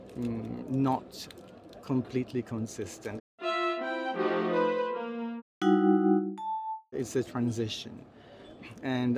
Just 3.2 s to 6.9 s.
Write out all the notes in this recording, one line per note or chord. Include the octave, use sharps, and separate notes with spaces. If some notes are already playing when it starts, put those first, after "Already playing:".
F4 E5
C4 E4 G5
F3 A3 D#4 F#4 G4
B4 C5
A#3
G3 D#4 E4 F#4 F#5 G5
A5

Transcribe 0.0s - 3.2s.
mm, not completely consistent.